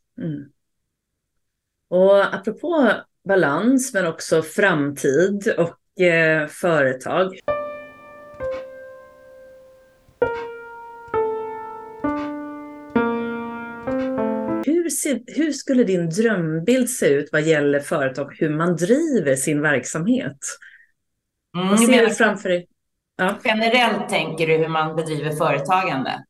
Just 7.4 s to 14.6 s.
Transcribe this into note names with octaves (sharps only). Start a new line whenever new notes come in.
D5
C5
A#4
A4
D4
A#3
C4
A3
E4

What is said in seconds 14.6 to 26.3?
Hur, ser, hur skulle din drömbild se ut vad gäller företag, hur man driver sin verksamhet? Mm, vad ser du framför dig? Ja. Generellt tänker du hur man bedriver företagande?